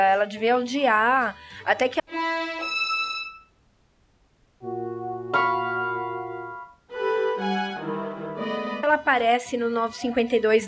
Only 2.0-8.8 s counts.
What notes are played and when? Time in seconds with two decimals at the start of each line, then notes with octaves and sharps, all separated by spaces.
2.11 E4
2.62 E6
4.63 A#2 F#4
5.34 F5 B5 C#6
6.91 G4 A4 B4
7.41 G3 F#5 G#5
7.79 D#3 E3 G3 E4
8.35 G#3 A3 B3 D5 D#5 B5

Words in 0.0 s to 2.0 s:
ela devia odiar. Até que